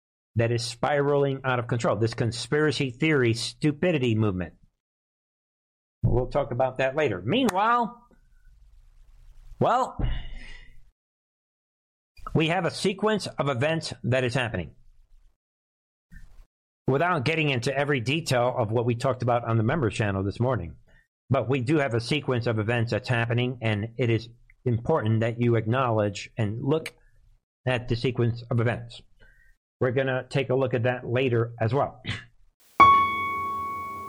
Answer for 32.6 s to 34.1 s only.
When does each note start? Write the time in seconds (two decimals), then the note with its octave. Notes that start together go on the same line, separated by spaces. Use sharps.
32.80 C#6